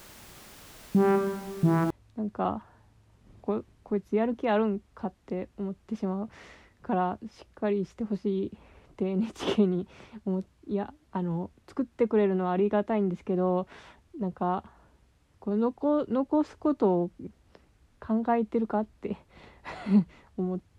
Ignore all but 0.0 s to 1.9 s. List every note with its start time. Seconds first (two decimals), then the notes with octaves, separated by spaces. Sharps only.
0.95 G3
1.63 E3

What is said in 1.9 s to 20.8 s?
なんかここいつやる気あるんかって思ってしまう からしっかりしてほしいって NHK に 思いやあの作ってくれるのはありがたいんですけどなんかこう残残すことを考えてるかって思っ